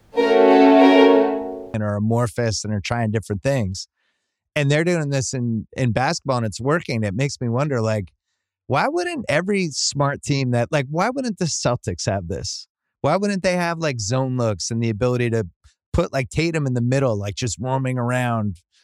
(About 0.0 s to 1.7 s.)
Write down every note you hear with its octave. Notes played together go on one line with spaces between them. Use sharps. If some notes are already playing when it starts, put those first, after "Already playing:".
A3 C#4 F#4 A#4
A4
A#4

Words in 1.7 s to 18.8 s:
and are amorphous and are trying different things. And they're doing this in, in basketball and it's working. It makes me wonder, like, why wouldn't every smart team that, like, why wouldn't the Celtics have this? Why wouldn't they have like zone looks and the ability to put like Tatum in the middle, like just roaming around